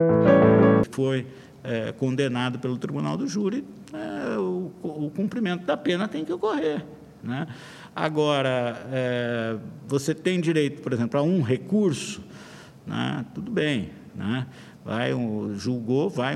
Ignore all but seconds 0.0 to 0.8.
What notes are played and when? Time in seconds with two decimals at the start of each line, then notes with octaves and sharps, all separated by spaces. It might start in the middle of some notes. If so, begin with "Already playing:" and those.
Already playing: E3
0.09 A2
0.25 G3 C#4 G4 C#5
0.42 A2
0.59 G3 C#4 G4 C#5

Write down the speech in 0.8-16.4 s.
foi é, condenado pelo tribunal do júri, é, o, o, cumprimento da pena tem que ocorrer. Né? Agora, é, você tem direito, por exemplo, a um recurso, né? tudo bem. Né? Vai um, julgou, vai